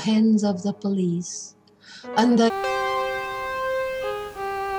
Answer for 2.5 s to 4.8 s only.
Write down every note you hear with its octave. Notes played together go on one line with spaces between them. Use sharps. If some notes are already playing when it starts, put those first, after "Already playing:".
Already playing: G4
C5
G#4
G4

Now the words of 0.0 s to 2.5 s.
hands of the police and the